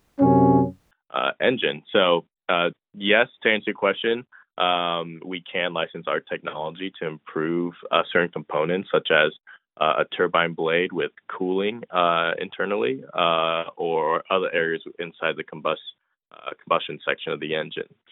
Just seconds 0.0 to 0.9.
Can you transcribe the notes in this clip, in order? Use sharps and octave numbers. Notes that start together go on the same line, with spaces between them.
F#2 C3 C#4